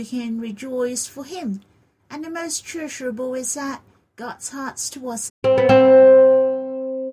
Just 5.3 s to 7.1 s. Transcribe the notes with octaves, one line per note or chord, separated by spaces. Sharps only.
C4
B3
C4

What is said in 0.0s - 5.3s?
can rejoice for Him. And the most treasurable is that God's hearts towards